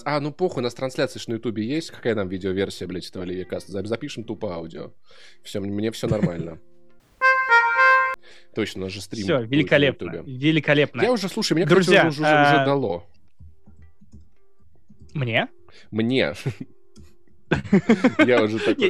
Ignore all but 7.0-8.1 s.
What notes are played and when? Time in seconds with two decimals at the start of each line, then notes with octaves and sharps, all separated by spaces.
7.22 C5
7.50 A#4
7.78 C5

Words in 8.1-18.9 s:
Точно, у нас же стрим. Все, великолепно. Великолепно. Я уже, слушай, мне, Друзья, уже, уже, уже а, дало. Мне? Мне. Я уже такой...